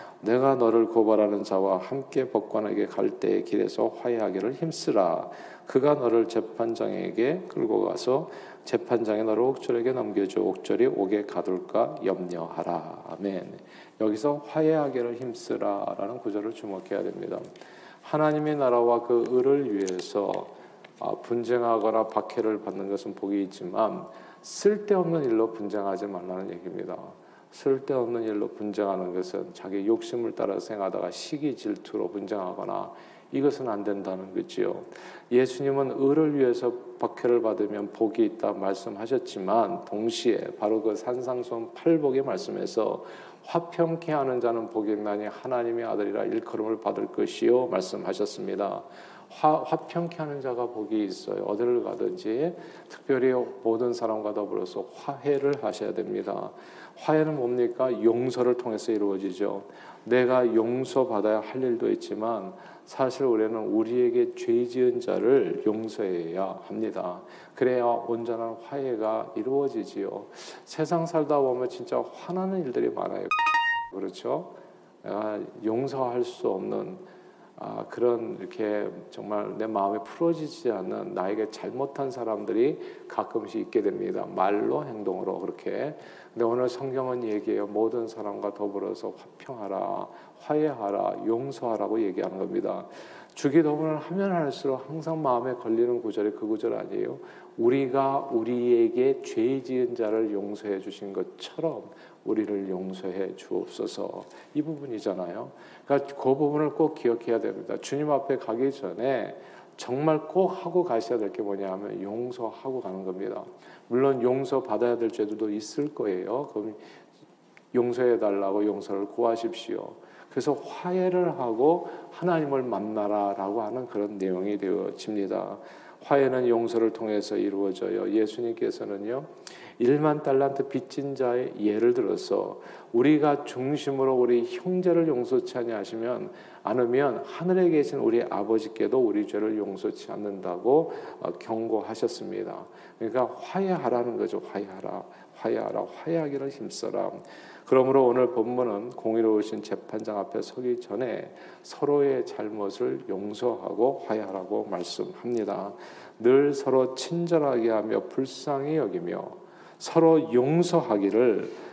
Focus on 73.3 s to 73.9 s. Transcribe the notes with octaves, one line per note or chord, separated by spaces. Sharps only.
D#6
A#5
D#6
A#5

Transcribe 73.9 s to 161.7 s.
그렇죠? 용서할 수 없는 아, 그런 이렇게 정말 내 마음에 풀어지지 않는 나에게 잘못한 사람들이 가끔씩 있게 됩니다. 말로 행동으로 그렇게. 근데 오늘 성경은 얘기해요. 모든 사람과 더불어서 화평하라, 화해하라, 용서하라고 얘기하는 겁니다. 주기도문을 하면 할수록 항상 마음에 걸리는 구절이 그 구절 아니에요. 우리가 우리에게 죄 지은 자를 용서해 주신 것처럼 우리를 용서해 주옵소서. 이 부분이잖아요. 그러니까 그 부분을 꼭 기억해야 됩니다. 주님 앞에 가기 전에 정말 꼭 하고 가셔야 될 게 뭐냐 하면 용서하고 가는 겁니다. 물론 용서 받아야 될 죄들도 있을 거예요. 그럼 용서해 달라고 용서를 구하십시오. 그래서 화해를 하고 하나님을 만나라라고 하는 그런 내용이 되어집니다. 화해는 용서를 통해서 이루어져요. 예수님께서는요. 1만 달란트 빚진 자의 예를 들어서 우리가 중심으로 우리 형제를 용서치 아니하시면 않으면 하늘에 계신 우리 아버지께도 우리 죄를 용서치 않는다고 어, 경고하셨습니다. 그러니까 화해하라는 거죠. 화해하라. 화해하라. 화해하기를 힘써라. 그러므로 오늘 본문은 공의로우신 재판장 앞에 서기 전에 서로의 잘못을 용서하고 화해하라고 말씀합니다. 늘 서로 친절하게 하며 불쌍히 여기며 서로 용서하기를